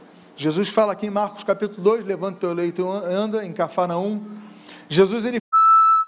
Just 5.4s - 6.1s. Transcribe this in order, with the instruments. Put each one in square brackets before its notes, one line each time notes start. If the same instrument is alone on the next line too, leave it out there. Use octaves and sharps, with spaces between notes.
[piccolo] E6